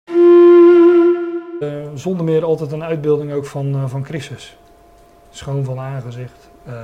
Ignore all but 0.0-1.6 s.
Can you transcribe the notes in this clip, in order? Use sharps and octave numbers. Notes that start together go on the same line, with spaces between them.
F4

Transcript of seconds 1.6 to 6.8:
zonder meer altijd een uitbeelding ook van, van Christus. Schoon van aangezicht.